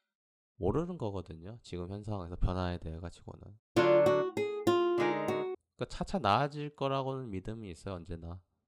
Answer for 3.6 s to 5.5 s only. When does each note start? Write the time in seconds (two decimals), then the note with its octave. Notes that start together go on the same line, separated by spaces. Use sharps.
3.76 D3 F#3 D4 F4
4.06 F#4
4.37 G#4
4.67 F4
4.98 D3 G#3 D#4 A#4
5.28 F#4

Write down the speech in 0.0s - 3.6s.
모르는 거거든요. 지금 현 상황에서 변화에 대해 가지고는